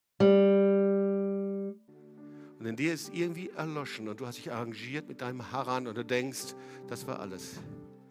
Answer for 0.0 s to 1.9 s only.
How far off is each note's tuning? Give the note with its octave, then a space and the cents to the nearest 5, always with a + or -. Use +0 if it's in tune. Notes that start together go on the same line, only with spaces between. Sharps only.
G3 +10